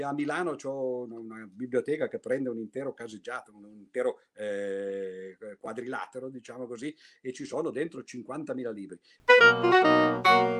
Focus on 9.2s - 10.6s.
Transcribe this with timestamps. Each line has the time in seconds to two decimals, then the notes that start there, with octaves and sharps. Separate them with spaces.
9.29 B4
9.40 B2 F#3 A#3 A#4
9.61 F4
9.72 F#4
9.82 B2 F#3 A#3 D#4
10.25 B2 F#3 A#3 F#4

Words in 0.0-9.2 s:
a Milano ho una, una, biblioteca che prende un intero caseggiato, un, un intero eh, quadrilatero, diciamo così, e ci sono dentro 50.000 libri.